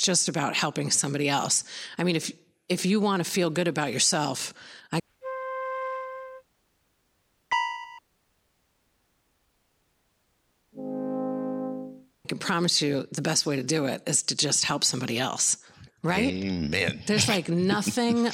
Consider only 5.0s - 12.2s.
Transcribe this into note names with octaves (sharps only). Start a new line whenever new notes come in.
C5
A#5 B5 B6
D#3 G#3 C4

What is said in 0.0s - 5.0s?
just about helping somebody else. I mean, if, if you want to feel good about yourself, I